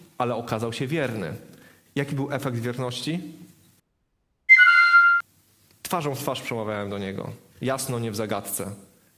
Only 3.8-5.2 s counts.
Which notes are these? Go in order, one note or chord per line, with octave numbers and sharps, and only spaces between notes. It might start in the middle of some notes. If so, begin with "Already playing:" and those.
C7
F#6
F6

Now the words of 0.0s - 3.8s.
ale okazał się wierny. Jaki był efekt wierności?